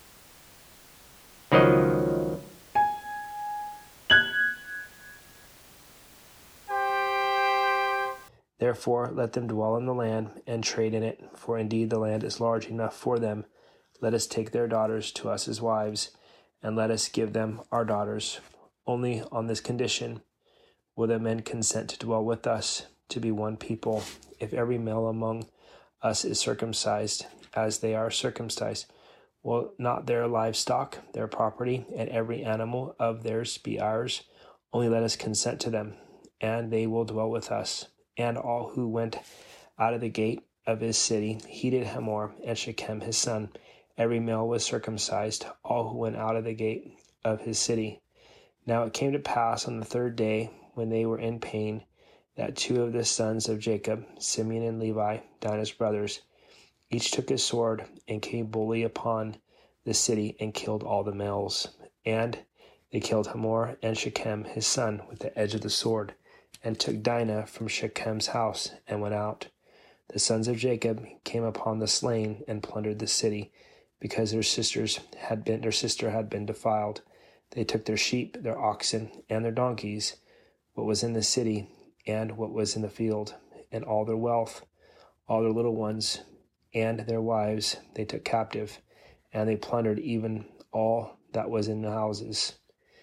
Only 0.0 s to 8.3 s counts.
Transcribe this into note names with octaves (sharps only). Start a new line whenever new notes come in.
C#2 D#3 F3 F#3 D#5
G#5
F#6 G#6 F#7
G4 C5 G5